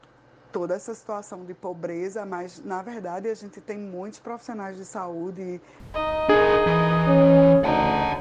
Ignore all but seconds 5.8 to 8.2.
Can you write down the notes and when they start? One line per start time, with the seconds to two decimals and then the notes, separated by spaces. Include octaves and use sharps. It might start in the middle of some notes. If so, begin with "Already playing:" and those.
5.94 D#4 D#5
6.29 D4 G#4 A#4
6.67 E3
7.08 C#4
7.64 D2 D#4 F#5 A5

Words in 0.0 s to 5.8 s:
toda essa situação de pobreza, mas na verdade a gente tem muitos profissionais de saúde,